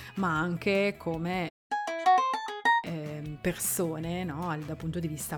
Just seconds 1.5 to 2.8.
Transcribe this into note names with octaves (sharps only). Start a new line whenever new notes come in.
G#5
E4
F#4
C5
A5
G#4
A#5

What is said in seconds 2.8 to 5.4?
eh, persone no? dal punto di vista